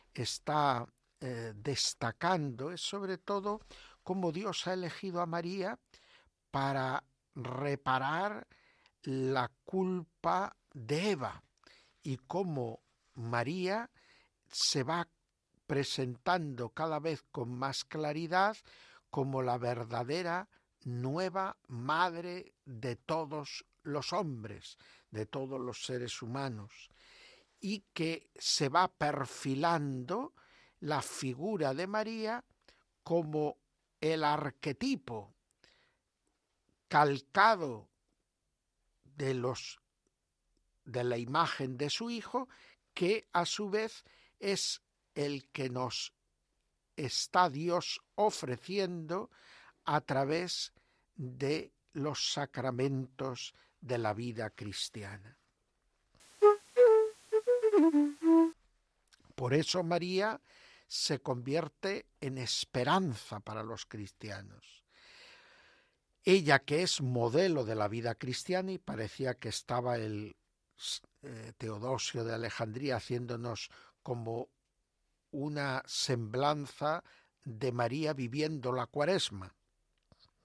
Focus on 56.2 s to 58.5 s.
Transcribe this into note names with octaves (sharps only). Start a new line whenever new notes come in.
G#4
B4
A4
A4
B4
A4
G#4
D4
E4
D4
E4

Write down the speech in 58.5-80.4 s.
Por eso María se convierte en esperanza para los cristianos. Ella que es modelo de la vida cristiana y parecía que estaba el eh, Teodosio de Alejandría haciéndonos como una semblanza de María viviendo la cuaresma